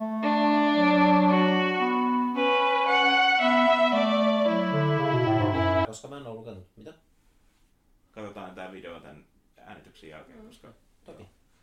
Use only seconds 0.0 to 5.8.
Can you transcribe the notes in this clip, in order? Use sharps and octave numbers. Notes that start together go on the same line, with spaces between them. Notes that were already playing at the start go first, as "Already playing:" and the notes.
Already playing: A3
D4
F#3
F#4
B3
C#4 B4
F#5
B3 E5
B3
A3 D5
F#3 E4
D3
C#3
B2
A2
G#2
F#2 E4